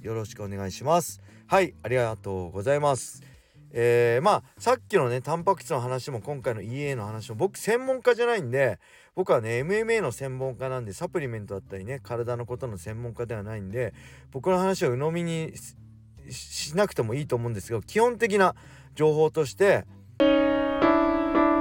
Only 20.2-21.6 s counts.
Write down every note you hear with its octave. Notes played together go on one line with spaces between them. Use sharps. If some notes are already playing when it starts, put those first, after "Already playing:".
Already playing: C#4 D#4
D4 E4
D4 E4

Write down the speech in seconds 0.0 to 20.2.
よろしくお願いします。はいありがとうございます。えー、まあさっきのねタンパク質の話も今回の EA の話も僕専門家じゃないんで 僕はね MMA の専門家なんでサプリメントだったりね体のことの専門家ではないんで 僕の話を鵜呑みにしなくてもいいと思うんですけど基本的な情報として、